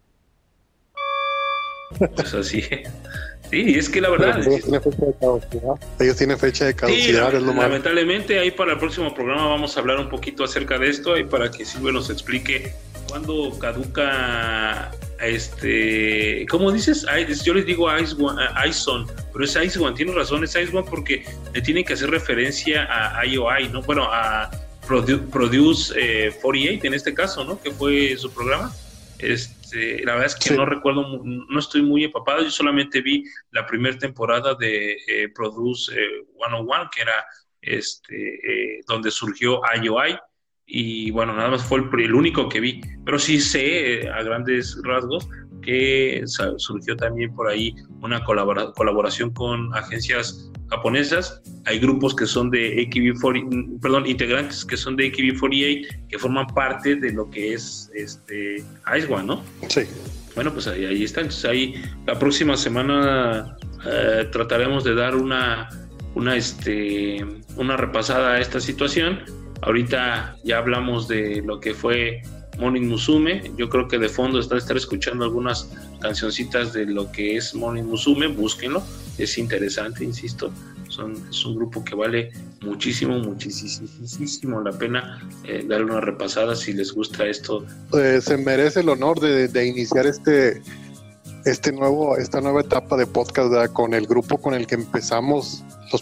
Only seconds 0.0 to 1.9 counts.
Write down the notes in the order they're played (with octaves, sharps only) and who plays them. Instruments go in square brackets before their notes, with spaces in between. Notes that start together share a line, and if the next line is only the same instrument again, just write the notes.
[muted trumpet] C#5 [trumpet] D6